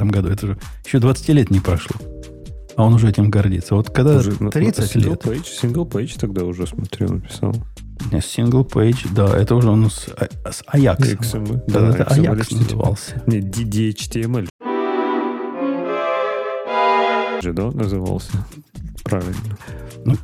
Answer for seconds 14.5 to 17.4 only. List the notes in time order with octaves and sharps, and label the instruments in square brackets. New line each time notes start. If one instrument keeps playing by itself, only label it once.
[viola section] B3 D4 E4 F#4 G4
F3 C#4
G#4 C5 D5 E5
A#3 G4 B4 D#5 F5 G#5